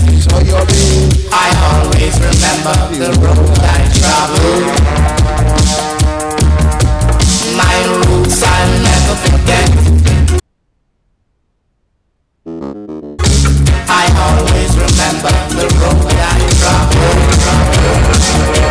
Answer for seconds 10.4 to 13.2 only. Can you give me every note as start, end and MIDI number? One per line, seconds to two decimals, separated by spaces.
12.46 12.57 40
12.61 12.72 37
12.74 12.84 44
12.88 13.00 39
13.02 13.14 38